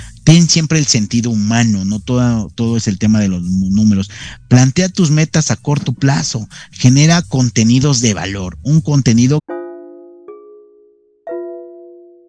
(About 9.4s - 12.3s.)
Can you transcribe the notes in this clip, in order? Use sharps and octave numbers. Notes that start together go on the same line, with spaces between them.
D4 F4 C5 E5 G#5 D#6
G#4
F4 B4 E5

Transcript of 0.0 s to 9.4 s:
Ten siempre el sentido humano, no todo, todo es el tema de los números. Plantea tus metas a corto plazo, genera contenidos de valor, un contenido